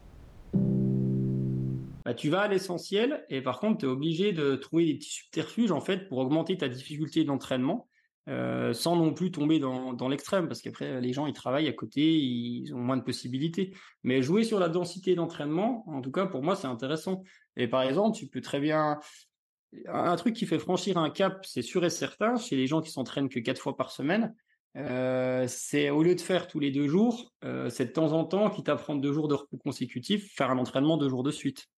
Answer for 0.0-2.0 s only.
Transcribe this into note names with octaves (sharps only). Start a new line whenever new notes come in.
C3 E3 G3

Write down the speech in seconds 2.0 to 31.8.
bah, tu vas à l'essentiel et par contre, tu es obligé de trouver des petits subterfuges en fait pour augmenter ta difficulté d'entraînement euh, sans non plus tomber dans, dans l'extrême parce qu'après les gens ils travaillent à côté, ils ont moins de possibilités. Mais jouer sur la densité d'entraînement, en tout cas pour moi c'est intéressant. Et par exemple, tu peux très bien un truc qui fait franchir un cap, c'est sûr et certain chez les gens qui s'entraînent que quatre fois par semaine, euh, c'est au lieu de faire tous les deux jours, euh, c'est de temps en temps, quitte à prendre deux jours de repos consécutifs, faire un entraînement deux jours de suite.